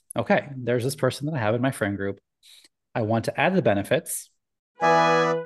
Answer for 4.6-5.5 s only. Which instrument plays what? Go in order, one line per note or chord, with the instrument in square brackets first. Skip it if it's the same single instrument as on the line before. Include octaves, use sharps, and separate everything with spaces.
[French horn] E3 [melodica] B3 D5 E5 [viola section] B4 [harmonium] G#5